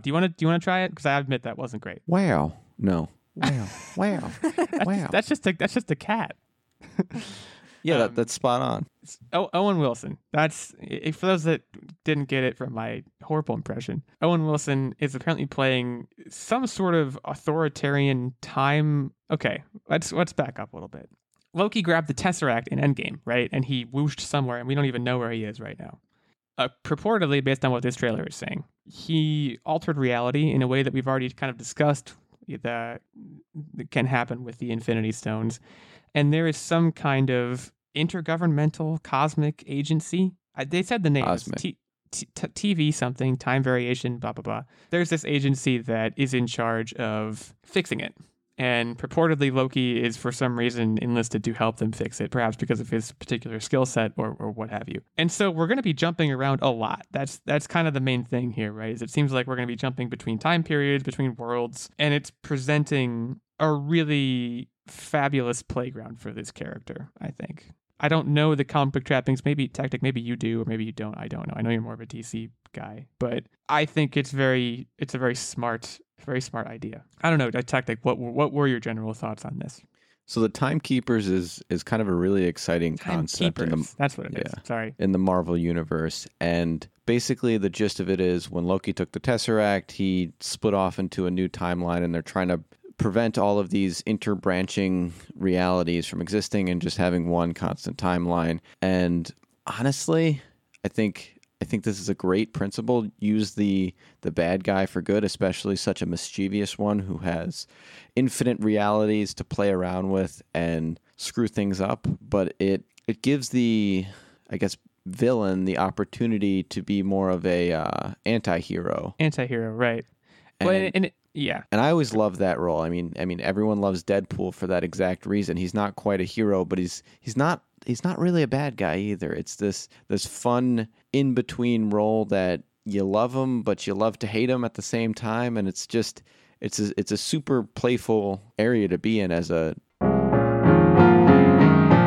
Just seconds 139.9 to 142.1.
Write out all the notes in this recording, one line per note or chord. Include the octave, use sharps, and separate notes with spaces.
C2 C3 F3 G#3
A#2 G#3 C#4 F4
F2 D#3 G#3 C#4 F4
G#2 F3 A#3 F4
F#2 C#3 G#3 C4 F4
F#2 D#3 G#3 D#4
A#2 F3